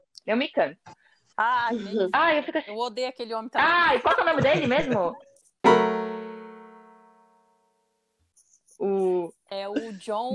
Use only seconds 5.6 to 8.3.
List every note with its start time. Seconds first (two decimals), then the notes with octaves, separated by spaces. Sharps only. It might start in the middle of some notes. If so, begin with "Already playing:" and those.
5.64 F#3 A3 A#4 B5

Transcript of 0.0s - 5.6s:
Eu me canso. Ah, gente, ah eu, fico... eu odeio aquele homem também. Ah, e qual é o nome dele mesmo?